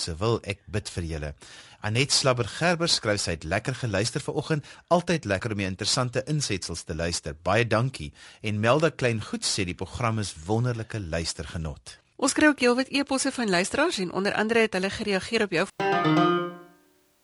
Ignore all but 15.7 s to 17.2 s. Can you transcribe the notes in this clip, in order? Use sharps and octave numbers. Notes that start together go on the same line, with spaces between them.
G3
F3
D#3
F3